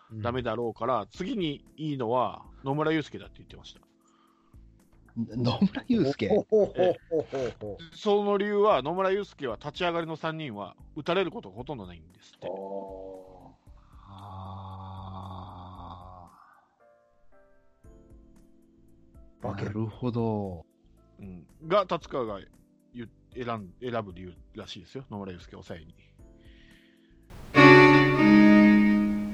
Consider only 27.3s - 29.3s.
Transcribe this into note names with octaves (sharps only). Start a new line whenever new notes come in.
C#3 D4 F#4
G#3 D#4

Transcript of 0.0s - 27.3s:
ダメだろうから、次にいいのは野村祐介だって言ってました。野村祐介？その理由は、野村祐介は立ち上がりの3人は打たれることがほとんどないんですって。あ化ける。なるほど。うん。が、達川が言う選ん選ぶ理由らしいですよ。野村祐介抑えに。